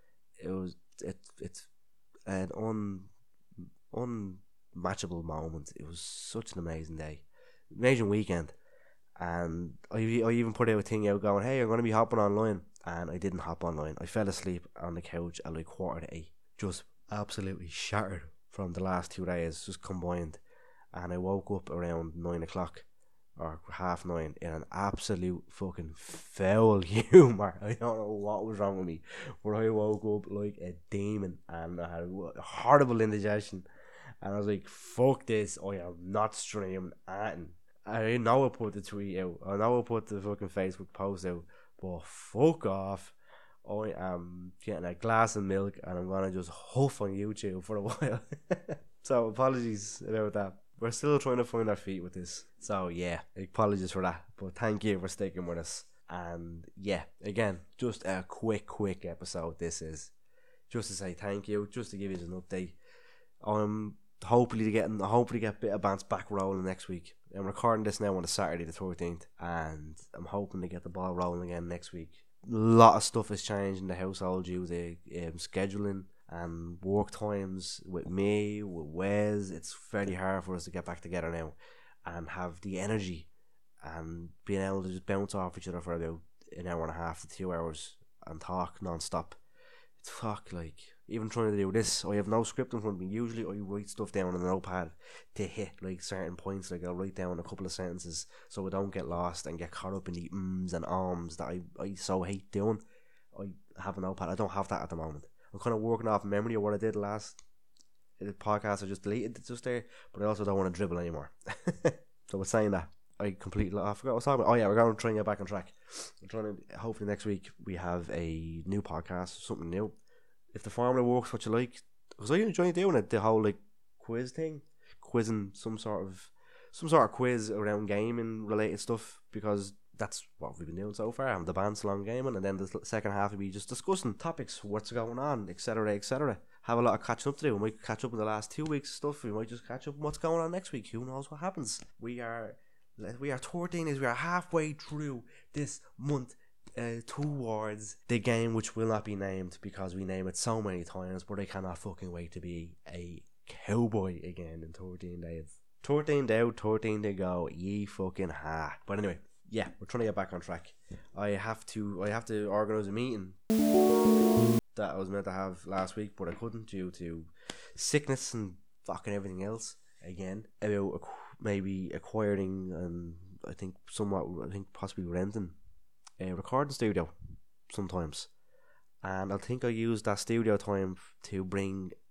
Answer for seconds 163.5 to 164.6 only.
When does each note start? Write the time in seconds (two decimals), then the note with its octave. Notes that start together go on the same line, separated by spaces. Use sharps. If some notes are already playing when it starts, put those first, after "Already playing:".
Already playing: A3
163.59 D4
163.74 F#4
163.90 A#4
164.05 A3
164.21 F4
164.37 A#2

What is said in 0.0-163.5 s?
It was it it's an un unmatchable moment. It was such an amazing day, amazing weekend, and I I even put out a thing out going, "Hey, I'm going to be hopping online," and I didn't hop online. I fell asleep on the couch at like quarter to eight, just absolutely shattered from the last two days, just combined, and I woke up around nine o'clock or half nine in an absolute fucking foul humour. I don't know what was wrong with me, but I woke up like a demon and I had horrible indigestion. And I was like, fuck this, I am not streaming anything. I know I put the tweet out, I know I put the fucking Facebook post out, but fuck off. I am getting a glass of milk and I'm gonna just huff on YouTube for a while. so apologies about that we're still trying to find our feet with this. So yeah, apologies for that. But thank you for sticking with us. And yeah, again, just a quick, quick episode. This is just to say thank you, just to give you an update. I'm hopefully getting, hopefully get a bit of bounce back rolling next week. I'm recording this now on a Saturday the 13th, and I'm hoping to get the ball rolling again next week. A lot of stuff has changed in the household due to um, scheduling and work times with me, with Wes, it's fairly hard for us to get back together now and have the energy and being able to just bounce off each other for about an hour and a half to two hours and talk non-stop. It's fuck like even trying to do this, I have no script in front of me. Usually I write stuff down on an notepad to hit like certain points. Like I'll write down a couple of sentences so I don't get lost and get caught up in the ums and ums that I, I so hate doing. I have a notepad. I don't have that at the moment. I'm kind of working off memory of what I did last The podcast. I just deleted it just there, but I also don't want to dribble anymore. so with saying that, I completely I forgot what I was talking about. Oh yeah, we're going to try and get back on track. I'm trying to hopefully next week we have a new podcast, something new. If the formula works, what you like, because I enjoy doing it, the whole like quiz thing, quizzing some sort of some sort of quiz around gaming related stuff because that's what we've been doing so far. Having the band long gaming, and then the second half will be just discussing topics, what's going on, etc., etc. Have a lot of catching up to do. We might catch up in the last two weeks stuff. We might just catch up on what's going on next week. Who knows what happens? We are we are 13 is we are halfway through this month uh, towards the game which will not be named because we name it so many times, but I cannot fucking wait to be a cowboy again in 13 days. 13 down, 13 to go, ye fucking ha. But anyway, yeah, we're trying to get back on track. I have to I have to organise a meeting